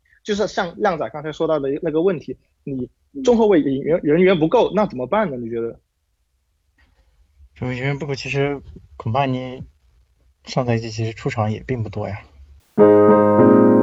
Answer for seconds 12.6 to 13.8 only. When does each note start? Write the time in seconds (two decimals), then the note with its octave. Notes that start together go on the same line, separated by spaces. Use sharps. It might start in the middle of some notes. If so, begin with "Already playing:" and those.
12.78 G#2 G#3 D#4 G#4 C5
13.08 G#2 G#3 D#4 G#4 C5
13.38 A#2 G#3 C4 D#4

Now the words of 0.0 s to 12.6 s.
就是像靓仔刚才说到的那个问题，你中后卫人员人员不够，那怎么办呢？你觉得？人员不够，其实恐怕你上赛季其实出场也并不多呀，